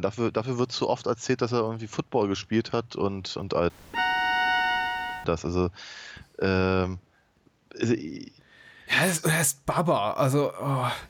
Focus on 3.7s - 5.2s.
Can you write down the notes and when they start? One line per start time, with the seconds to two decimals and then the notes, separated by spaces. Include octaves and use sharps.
3.95 F#5 A#5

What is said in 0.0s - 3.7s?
Dafür, dafür wird zu oft erzählt, dass er irgendwie Football gespielt hat und, und all